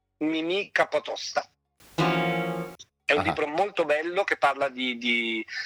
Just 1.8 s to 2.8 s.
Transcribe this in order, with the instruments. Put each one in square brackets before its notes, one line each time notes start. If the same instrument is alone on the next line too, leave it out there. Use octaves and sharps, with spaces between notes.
[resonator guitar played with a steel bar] E3 F3 A#3 C#4 F#4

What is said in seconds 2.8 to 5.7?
È un ah. libro molto bello che parla di, di,